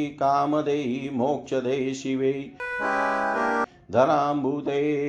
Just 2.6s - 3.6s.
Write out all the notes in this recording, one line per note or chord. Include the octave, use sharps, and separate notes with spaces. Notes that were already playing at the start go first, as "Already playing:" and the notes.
Already playing: B4
G#3 C#4 E4 G4
A#3 D4 G4 A#4